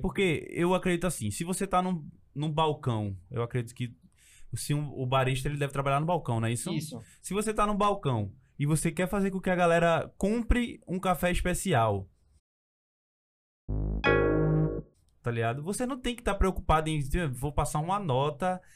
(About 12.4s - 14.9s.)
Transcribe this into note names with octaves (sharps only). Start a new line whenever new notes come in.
G#1
G#1 D#3 C#4 G#5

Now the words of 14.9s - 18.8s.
tá ligado? Você não tem que estar preocupado em "Tia, vou passar uma nota,